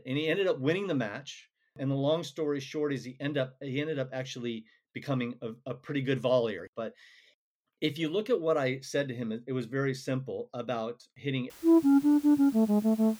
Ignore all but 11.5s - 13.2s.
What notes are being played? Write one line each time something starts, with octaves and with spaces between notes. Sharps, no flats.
E4
C#4
D4
D4
C#4
A3
G#3
A3
A3